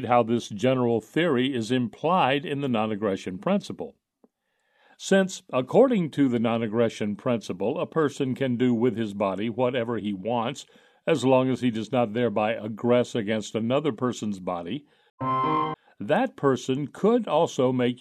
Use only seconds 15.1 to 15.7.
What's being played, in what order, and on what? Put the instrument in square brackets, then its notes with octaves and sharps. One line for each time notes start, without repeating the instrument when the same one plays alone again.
[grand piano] C3 [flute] C6
[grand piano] D#3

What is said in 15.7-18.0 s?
that person could also make